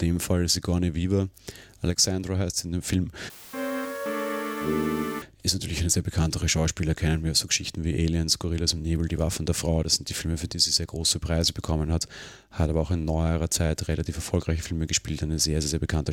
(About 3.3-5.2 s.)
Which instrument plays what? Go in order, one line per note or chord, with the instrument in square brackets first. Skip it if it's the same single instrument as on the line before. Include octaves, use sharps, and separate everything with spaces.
[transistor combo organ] C4 [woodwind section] A#4 C#5
[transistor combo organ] A3 D4
[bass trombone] D#2